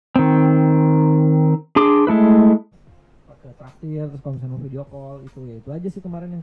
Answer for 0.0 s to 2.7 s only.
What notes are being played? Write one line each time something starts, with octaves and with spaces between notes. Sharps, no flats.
D#3 C4
D4 G#4 C6 D6
G#3 A3 E4 B4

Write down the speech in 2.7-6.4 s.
ke traktir terus kalau misalnya mau video call itu ya itu aja sih kemarin yang